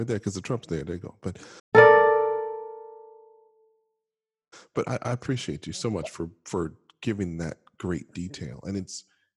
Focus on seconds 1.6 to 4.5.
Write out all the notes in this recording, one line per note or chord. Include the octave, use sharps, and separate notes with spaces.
A4 A#4 D5